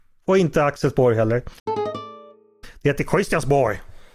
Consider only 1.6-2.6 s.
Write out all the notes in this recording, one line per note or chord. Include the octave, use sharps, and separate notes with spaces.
A4
G#4
D#5
D5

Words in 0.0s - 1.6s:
Och inte Axelsborg heller.